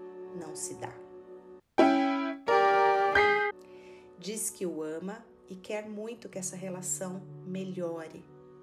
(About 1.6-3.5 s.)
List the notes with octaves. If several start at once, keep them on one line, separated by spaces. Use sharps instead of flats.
C#4 E4 G5
G4 A#4 D5
G#4 G6 B6 C7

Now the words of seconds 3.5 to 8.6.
Diz que o ama e quer muito que essa relação melhore,